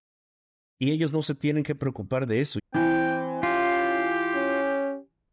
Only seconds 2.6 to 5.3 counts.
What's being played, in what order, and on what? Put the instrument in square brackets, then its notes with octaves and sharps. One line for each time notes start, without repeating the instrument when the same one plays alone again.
[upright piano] E3 [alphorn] C4 [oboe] G5
[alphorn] C#4 [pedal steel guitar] F4 [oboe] G4
[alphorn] C#4